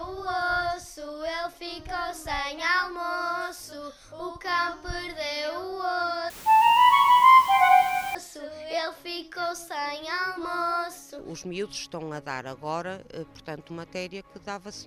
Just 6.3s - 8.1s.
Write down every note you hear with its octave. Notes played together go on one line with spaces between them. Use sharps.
A5
A#5
B5
C#6
B5
C6
G5
F#5
G5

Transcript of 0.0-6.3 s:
o osso, ele ficou sem almoço. O cão perdeu o